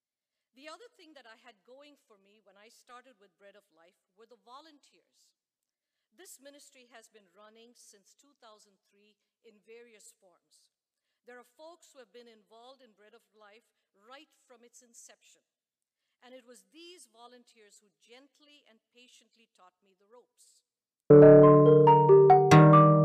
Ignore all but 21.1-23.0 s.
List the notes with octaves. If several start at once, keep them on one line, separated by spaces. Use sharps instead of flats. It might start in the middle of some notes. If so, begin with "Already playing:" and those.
Already playing: D3 F#3
D#5
C6
A#4
A#5
G4
F#5
D#3 G3 F#5
D6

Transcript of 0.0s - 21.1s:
The other thing that I had going for me when I started with Bread of Life were the volunteers. This ministry has been running since 2003 in various forms. There are folks who have been involved in Bread of Life right from its inception. And it was these volunteers who gently and patiently taught me the ropes.